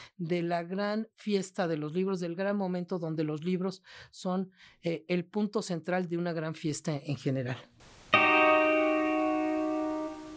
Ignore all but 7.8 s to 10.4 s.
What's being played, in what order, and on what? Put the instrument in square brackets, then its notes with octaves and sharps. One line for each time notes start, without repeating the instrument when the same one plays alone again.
[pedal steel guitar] D#4 F#4 G4 D#5